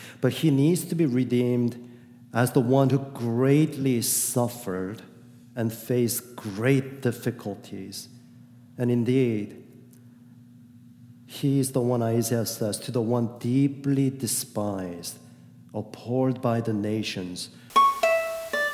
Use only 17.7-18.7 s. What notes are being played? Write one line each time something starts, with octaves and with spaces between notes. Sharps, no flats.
C#6
E5
D5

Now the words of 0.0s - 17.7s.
but he needs to be redeemed as the one who greatly suffered and face great difficulties. And indeed, he is the one Isaiah says, to the one deeply despised, abhorred by the nations,